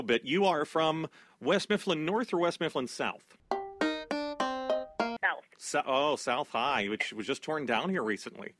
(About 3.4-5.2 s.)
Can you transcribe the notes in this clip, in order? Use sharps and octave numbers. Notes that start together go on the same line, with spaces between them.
G4
D#4 A#4
D4
C4 D5
D#5
A#3 F5